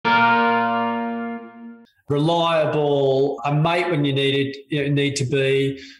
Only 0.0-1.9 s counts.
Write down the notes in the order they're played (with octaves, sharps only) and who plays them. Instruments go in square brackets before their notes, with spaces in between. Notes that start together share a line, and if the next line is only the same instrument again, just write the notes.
[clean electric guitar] A#3 F4 A#4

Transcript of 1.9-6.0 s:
reliable, a mate when you needed you need to be,